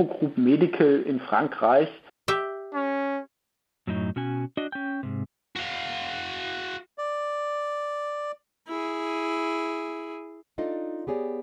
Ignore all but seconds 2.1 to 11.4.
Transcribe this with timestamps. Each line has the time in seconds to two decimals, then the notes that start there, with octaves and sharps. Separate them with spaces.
2.28 G4 E5
2.74 C#4
3.87 F#2 A2 F#3 D#4
4.16 B2 C#4 F#4 G#5
4.57 D4 F#4 D#5
4.72 C#4 G5
5.03 G#2 C3
5.56 F#4 F5
6.98 D5
8.68 E4 G#4
10.58 D4 D#4 F4 A4 D5 D#5
11.07 B3 G4 G#4 C#5 D5